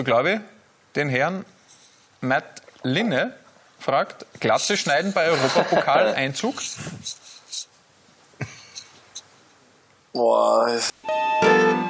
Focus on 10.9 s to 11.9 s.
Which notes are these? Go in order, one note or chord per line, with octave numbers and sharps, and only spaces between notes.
D#5 A5
F3 G3 B3 D4 A4 A#4